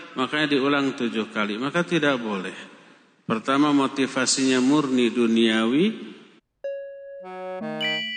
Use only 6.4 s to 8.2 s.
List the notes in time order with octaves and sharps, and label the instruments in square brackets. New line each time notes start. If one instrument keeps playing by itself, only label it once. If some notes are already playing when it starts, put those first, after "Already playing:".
[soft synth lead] C#5
[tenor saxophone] F#3
[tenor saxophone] D#3 [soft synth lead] A3
[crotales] B6 D7 F#7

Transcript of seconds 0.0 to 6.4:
makanya diulang tujuh kali. Maka tidak boleh. Pertama motivasinya murni duniawi,